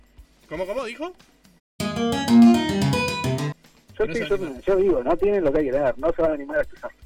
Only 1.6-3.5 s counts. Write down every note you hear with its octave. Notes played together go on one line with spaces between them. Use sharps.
G#3
A#3
C#4
A#2
F4
D#4
G3
C#3
B4
B4
C3
D3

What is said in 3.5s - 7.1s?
Yo, No estoy- yo- yo digo, no tienen lo que hay que tener, no se van a animar a cruzar.